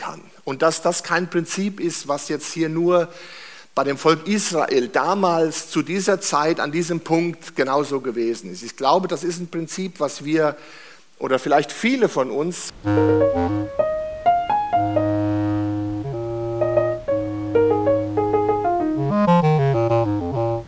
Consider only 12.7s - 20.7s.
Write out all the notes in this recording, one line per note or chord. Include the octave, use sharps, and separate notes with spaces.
G#2
A#4
A#4
C#5
F2
G#2
D#5
F5
G#5
G#2 F5
D#5
C#3
A#2
D#5
D#5
G#2 C#5
A#4
G#4
C#5
G#4
G#4
G#4
F4
D#4
C#3
G#3
F3
D#3
C#3
A#2
A#2
G#2
F2
C#3
A#2